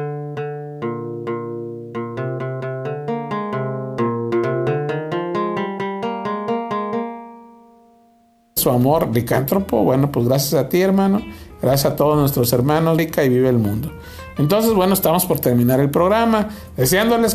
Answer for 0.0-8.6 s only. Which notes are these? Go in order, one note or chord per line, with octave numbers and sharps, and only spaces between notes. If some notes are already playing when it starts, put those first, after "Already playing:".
Already playing: D3
D3
A#2
A#2
A#2
C3
C3
C3
D3
A#3
G#3
C3
A#2
A#2
C3
D3
D#3
F3
G#3
G3
G3
A#3
G#3
A#3
G#3
A#3